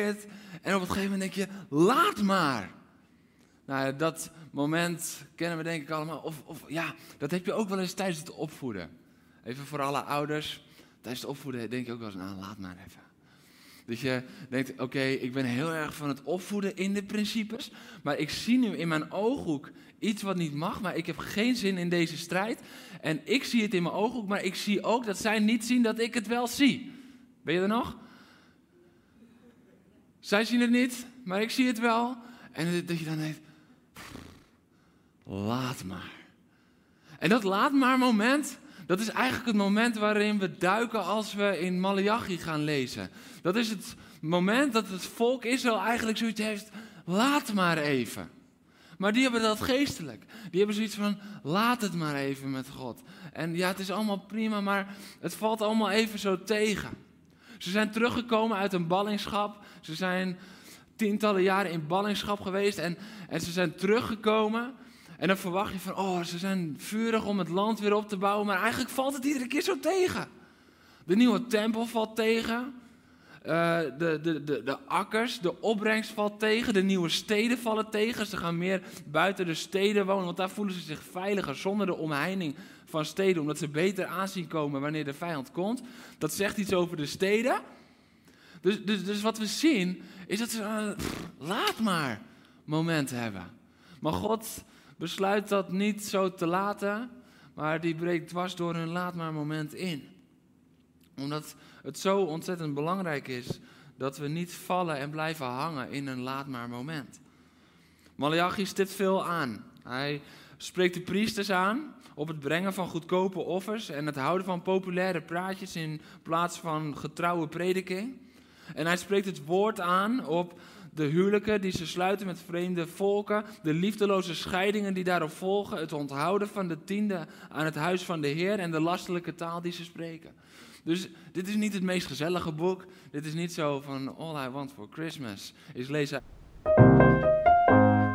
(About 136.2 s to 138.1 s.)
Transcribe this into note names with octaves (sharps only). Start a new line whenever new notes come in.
D#5
C2 C3 D#3 A#3 C5
C5
D#5
F5
G#2 G#3 C4 C5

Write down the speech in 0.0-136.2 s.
je het. En op het gegeven moment denk je, laat maar. Nou, dat moment kennen we denk ik allemaal. Of, of ja, dat heb je ook wel eens tijdens het opvoeden. Even voor alle ouders. Tijdens het opvoeden denk je ook wel eens, nou, laat maar even. Dat je denkt, oké, ik ben heel erg van het opvoeden in de principes, maar ik zie nu in mijn ooghoek iets wat niet mag, maar ik heb geen zin in deze strijd. En ik zie het in mijn ooghoek, maar ik zie ook dat zij niet zien dat ik het wel zie. Ben je er nog? Zij zien het niet, maar ik zie het wel. En dat je dan denkt, laat maar. En dat laat maar moment, dat is eigenlijk het moment waarin we duiken als we in Malachi gaan lezen. Dat is het moment dat het volk Israël eigenlijk zoiets heeft, laat maar even. Maar die hebben dat geestelijk. Die hebben zoiets van, laat het maar even met God. En ja, het is allemaal prima, maar het valt allemaal even zo tegen. Ze zijn teruggekomen uit een ballingschap. Ze zijn tientallen jaren in ballingschap geweest en, en ze zijn teruggekomen. En dan verwacht je van, oh, ze zijn vurig om het land weer op te bouwen, maar eigenlijk valt het iedere keer zo tegen. De nieuwe tempel valt tegen. Uh, de, de, de, de akkers, de opbrengst valt tegen. De nieuwe steden vallen tegen. Ze gaan meer buiten de steden wonen, want daar voelen ze zich veiliger zonder de omheining van steden, omdat ze beter aanzien komen wanneer de vijand komt. Dat zegt iets over de steden. Dus, dus, dus wat we zien, is dat ze een laat maar moment hebben. Maar God besluit dat niet zo te laten, maar die breekt dwars door hun laat maar moment in. Omdat het zo ontzettend belangrijk is dat we niet vallen en blijven hangen in een laat maar moment. Malachi stipt veel aan. Hij spreekt de priesters aan op het brengen van goedkope offers en het houden van populaire praatjes in plaats van getrouwe prediking. En hij spreekt het woord aan op de huwelijken die ze sluiten met vreemde volken, de liefdeloze scheidingen die daarop volgen, het onthouden van de tiende aan het huis van de Heer en de lastelijke taal die ze spreken. Dus dit is niet het meest gezellige boek. Dit is niet zo van All I Want for Christmas is lezen